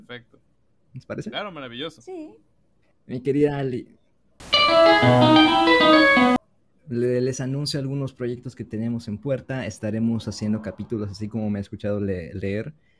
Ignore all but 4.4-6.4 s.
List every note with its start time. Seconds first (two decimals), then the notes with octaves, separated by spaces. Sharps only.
4.54 D5
4.68 E4
4.86 G#4
5.02 B2
5.22 D#4
5.36 G5
5.48 E4
5.67 B4
5.81 D#4
5.93 C#5
6.17 B3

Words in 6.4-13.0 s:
les anuncio algunos proyectos que tenemos en puerta. Estaremos haciendo capítulos así como me ha escuchado leer.